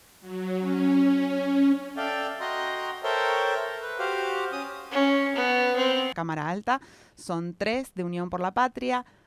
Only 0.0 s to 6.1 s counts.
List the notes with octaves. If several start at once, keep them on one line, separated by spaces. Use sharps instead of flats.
F#3
C#4
A4 D5 E5 F5 G5
F#4 D#5 G5 A#5 C6
A4 A#4 C5 C#5 E5 G5
B4
F#4 G4 C5 F5
C#4 D#6
C#4
B3
C4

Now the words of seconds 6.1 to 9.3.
Cámara Alta. Son tres de Unión por la Patria,